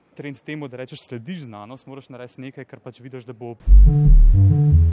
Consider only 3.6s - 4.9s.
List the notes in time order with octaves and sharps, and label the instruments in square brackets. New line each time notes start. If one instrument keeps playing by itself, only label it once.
[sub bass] G1
D3
D1
G2
D3
E2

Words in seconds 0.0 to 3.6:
trend temu, da rečeš, slediš znanost, moraš narediti nekaj, kar pač vidiš, da bo v